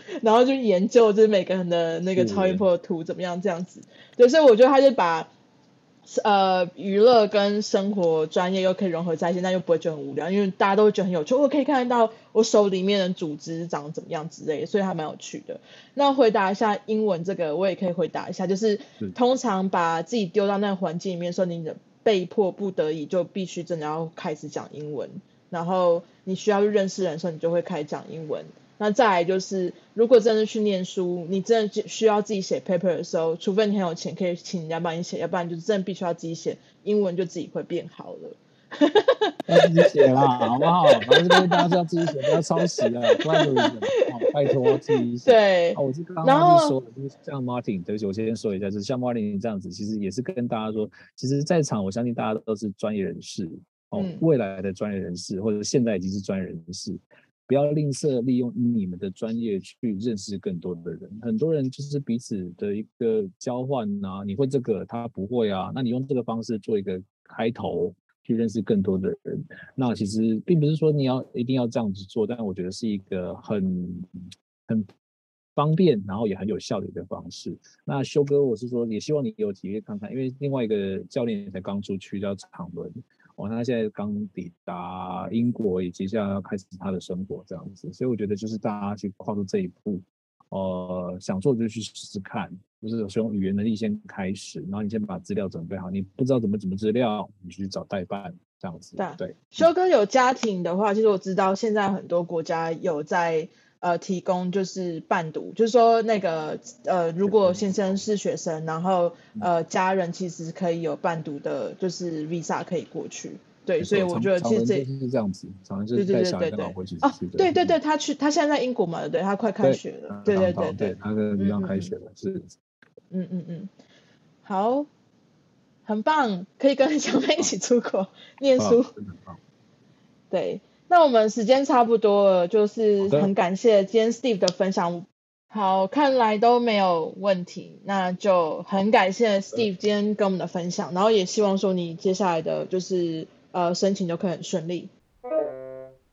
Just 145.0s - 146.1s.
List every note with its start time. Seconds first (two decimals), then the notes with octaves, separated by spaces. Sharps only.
145.24 B3
145.31 D#4
145.37 D3
145.44 C3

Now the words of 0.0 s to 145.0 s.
然后就研究就是每个人的那个超音波的图怎么样这样子。对，所以我觉得他就把。呃，娱乐跟生活专业又可以融合在一起，那又不会觉得很无聊，因为大家都会觉得很有趣。我可以看到我手里面的组织长怎么样之类的，所以还蛮有趣的。那回答一下英文这个，我也可以回答一下，就是通常把自己丢到那个环境里面，说你的被迫不得已就必须真的要开始讲英文，然后你需要去认识人的时候，你就会开始讲英文。那再来就是，如果真的去念书，你真的需要自己写 paper 的时候，除非你很有钱可以请人家帮你写，要不然就是真的必须要自己写，英文就自己会变好了。要自己写啦，好不好？然后就跟大家说要自己写，不要抄袭啊，不然就是拜托自己写。对，啊、我是刚刚是说，就是像 Martin，对不起，我先说一下，就是像 Martin 这样子，其实也是跟大家说，其实在场我相信大家都是专业人士 哦，嗯、未来的专业人士，或者现在已经是专业人士。不要吝啬利用你们的专业去认识更多的人。很多人就是彼此的一个交换啊，你会这个，他不会啊，那你用这个方式做一个开头，去认识更多的人。那其实并不是说你要一定要这样子做，但我觉得是一个很很方便，然后也很有效的一个方式。那修哥，我是说也希望你有体验看看，因为另外一个教练才刚出去叫长伦。哦，他现在刚抵达英国，也接下来要开始他的生活这样子，所以我觉得就是大家去跨出这一步，呃，想做就去试试看，就是使用语言能力先开始，然后你先把资料准备好，你不知道怎么怎么资料，你去找代办这样子。对，对。修哥有家庭的话，其实我知道现在很多国家有在。呃，提供就是伴读，就是说那个呃，如果先生是学生，然后呃，家人其实可以有伴读的，就是 visa 可以过去。对，所以我觉得其实这是这样子，常常就是带小孩跟老婆一起去。哦，对对对，他去，他现在在英国嘛，对，他快开学了。对对对对，他的地方开学了，是。嗯嗯嗯，好，很棒，可以跟小妹一起出国念书。对。那我们时间差不多了，就是很感谢今天 Steve 的分享。好，看来都没有问题，那就很感谢 Steve 今天跟我们的分享，然后也希望说你接下来的就是呃申请就可以很顺利。